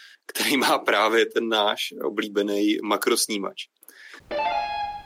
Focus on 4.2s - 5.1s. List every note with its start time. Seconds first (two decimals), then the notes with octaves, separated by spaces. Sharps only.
4.32 D5
4.39 A5
4.45 F5
4.52 G#5